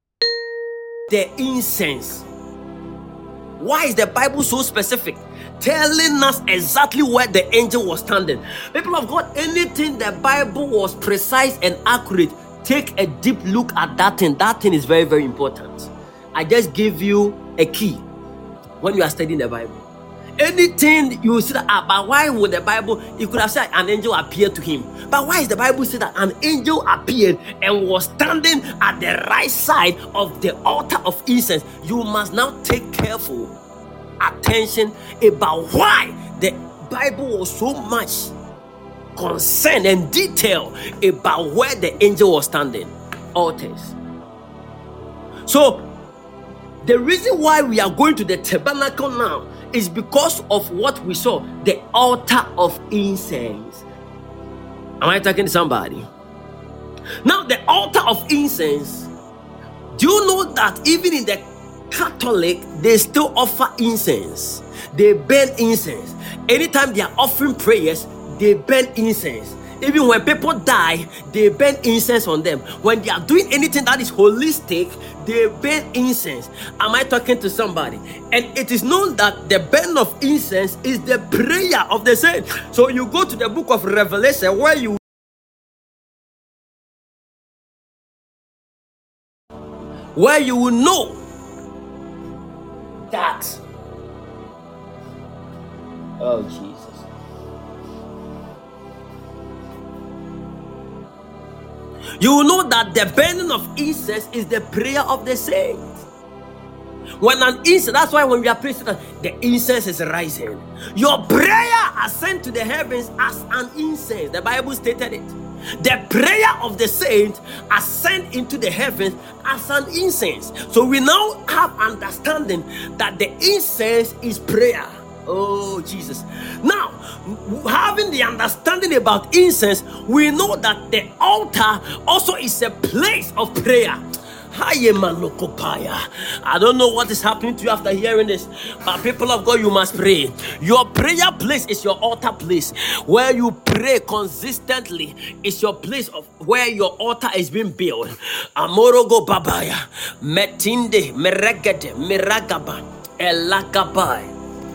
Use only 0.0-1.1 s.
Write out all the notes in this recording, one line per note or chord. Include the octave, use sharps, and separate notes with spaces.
A#4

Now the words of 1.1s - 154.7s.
the incense? Why is the Bible so specific? Telling us exactly where the angel was standing. People of God, anything the Bible was precise and accurate, take a deep look at that thing. That thing is very, very important. I just give you a key when you are studying the Bible. Anything you see that, ah, but why would the Bible? You could have said an angel appeared to him, but why is the Bible say that an angel appeared and was standing at the right side of the altar of incense? You must now take careful attention about why the Bible was so much concerned and detail about where the angel was standing. Altars. So the reason why we are going to the tabernacle now is because of what we saw the altar of incense. Am I talking to somebody? Now, the altar of incense, do you know that even in the Catholic, they still offer incense? They burn incense. Anytime they are offering prayers, they burn incense. Even when people die, they burn incense on them. When they are doing anything that is holistic, they burn incense. Am I talking to somebody? And it is known that the burn of incense is the prayer of the saint. So you go to the book of Revelation where you where you will know that oh Jesus you will know that the burning of incense is the prayer of the saints. When an incense, that's why when we are praying, the incense is rising. Your prayer ascend to the heavens as an incense. The Bible stated it. The prayer of the saint ascend into the heavens as an incense. So we now have understanding that the incense is prayer. Oh, Jesus. Now, having the understanding about incense, we know that the altar also is a place of prayer. I don't know what is happening to you after hearing this, but people of God, you must pray. Your prayer place is your altar place where you pray consistently. Is your place of where your altar is being built. Amorogo babaya, metinde, meregede, miragaba, elakabai.